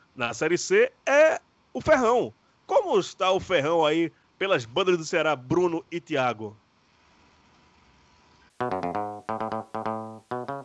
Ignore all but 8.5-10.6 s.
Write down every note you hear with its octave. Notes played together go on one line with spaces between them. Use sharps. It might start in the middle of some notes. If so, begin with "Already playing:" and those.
B2
F#2
F2
G#2
A2
A2
A2
A2
A2
B2
C#3